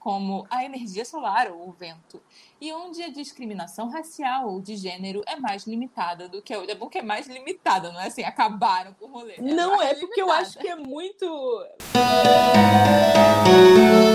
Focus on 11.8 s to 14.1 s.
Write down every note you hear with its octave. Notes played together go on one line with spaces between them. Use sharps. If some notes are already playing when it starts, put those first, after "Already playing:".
B3
E5
B3 D5
E5
G#2 F#5
D4
E5
G#2
F#3 F#4
A3
A4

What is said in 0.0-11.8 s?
como a energia solar ou o vento, e onde a discriminação racial ou de gênero é mais limitada do que a outra. É bom que é mais limitada, não é assim, acabaram com o rolê. É não é, porque limitada. eu acho que é muito,